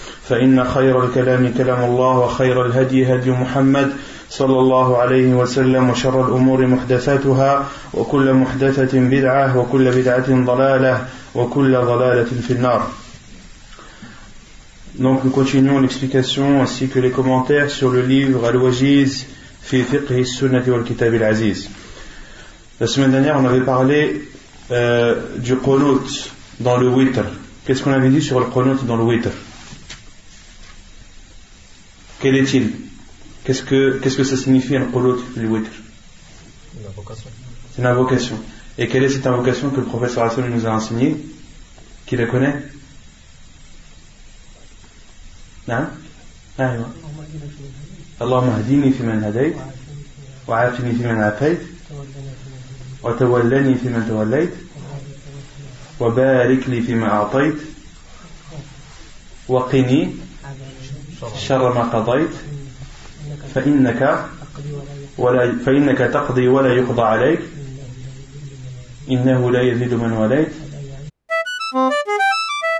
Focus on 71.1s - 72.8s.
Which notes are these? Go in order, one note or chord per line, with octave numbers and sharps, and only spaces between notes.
E5
F#6
E6
C4
D5
G#4
G5
E6
D6
E5